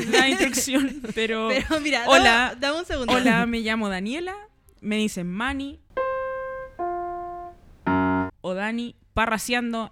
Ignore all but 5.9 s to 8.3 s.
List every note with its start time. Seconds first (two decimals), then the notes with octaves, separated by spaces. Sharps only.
5.97 C5
6.79 F4
7.87 F#2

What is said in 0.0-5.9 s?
la instrucción, pero... Pero mira, hola, dame, dame un segundo. hola, me llamo Daniela, me dicen Mani